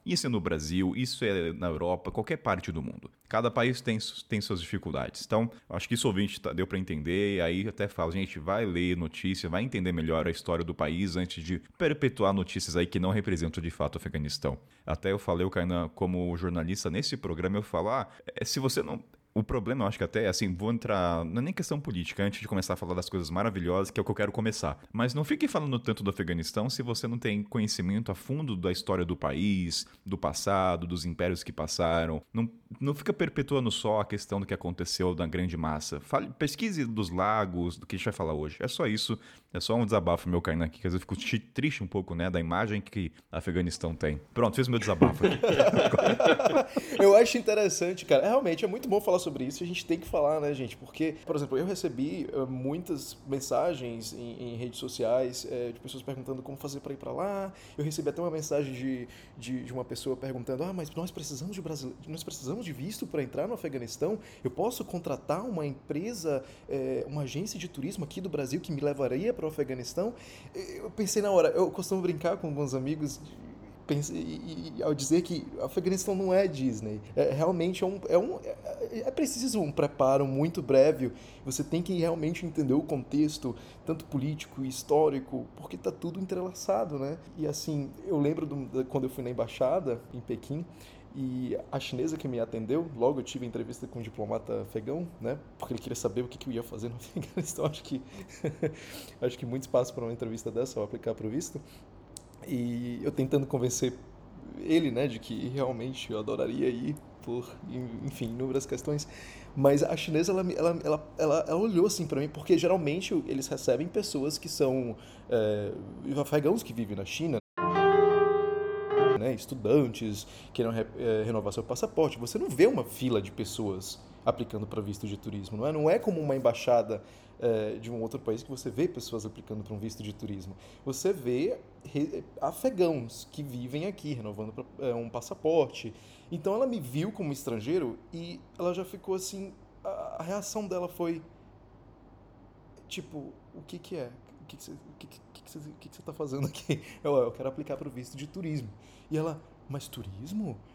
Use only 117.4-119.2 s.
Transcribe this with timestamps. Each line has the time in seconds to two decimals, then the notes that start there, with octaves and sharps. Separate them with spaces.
117.57 F2 D#3 F4
117.75 G4
117.92 G#4
118.10 G4
118.90 G#4
118.97 C3 D#3 G4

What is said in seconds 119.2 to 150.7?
né, estudantes, querem re, é, renovar seu passaporte. Você não vê uma fila de pessoas aplicando para visto de turismo, não é? Não é como uma embaixada é, de um outro país que você vê pessoas aplicando para um visto de turismo. Você vê afegãos que vivem aqui, renovando pra, é, um passaporte. Então ela me viu como estrangeiro e ela já ficou assim. A, a reação dela foi. Tipo, o que que é? O que que você, que, que, que, que, tá fazendo aqui? Eu, eu quero aplicar para o visto de turismo. E ela, mas turismo?